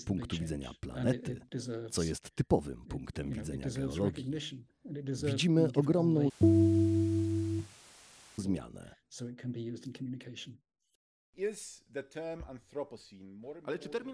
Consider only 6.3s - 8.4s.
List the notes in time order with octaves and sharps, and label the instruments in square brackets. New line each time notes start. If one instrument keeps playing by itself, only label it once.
[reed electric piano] G2 E4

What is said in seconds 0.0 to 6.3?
punktu widzenia planety, co jest typowym punktem widzenia geologii, widzimy ogromną